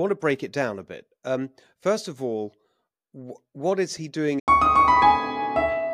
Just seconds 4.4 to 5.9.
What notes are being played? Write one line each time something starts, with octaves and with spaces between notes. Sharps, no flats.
C#6
D#6
C#6
B5
G#5
E5